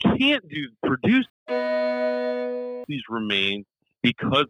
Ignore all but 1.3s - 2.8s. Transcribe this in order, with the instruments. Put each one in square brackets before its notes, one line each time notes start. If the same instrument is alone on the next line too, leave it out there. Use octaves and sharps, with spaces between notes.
[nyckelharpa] B3 [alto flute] D#5